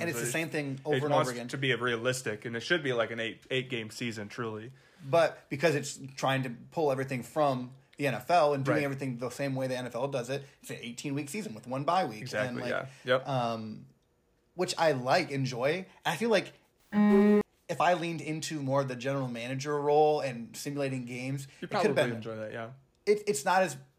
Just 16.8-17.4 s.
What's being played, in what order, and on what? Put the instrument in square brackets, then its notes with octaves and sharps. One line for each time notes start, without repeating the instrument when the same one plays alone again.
[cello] G#3
[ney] G4
G#4